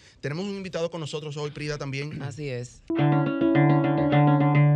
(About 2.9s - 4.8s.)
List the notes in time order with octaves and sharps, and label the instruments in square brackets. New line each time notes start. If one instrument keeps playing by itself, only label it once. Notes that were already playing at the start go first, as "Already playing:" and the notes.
Already playing: [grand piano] E4
[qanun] D3
C#4
C#4
[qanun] C#4 [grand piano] E4
[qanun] D3
C#4
D3
[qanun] C#4 [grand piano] D4
[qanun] D3
C#4
D3
D3